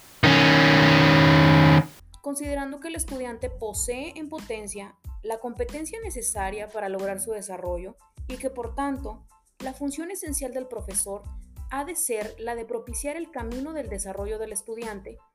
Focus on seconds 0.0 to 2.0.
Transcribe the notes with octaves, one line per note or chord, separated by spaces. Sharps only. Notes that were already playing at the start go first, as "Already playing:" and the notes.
D#3 C#4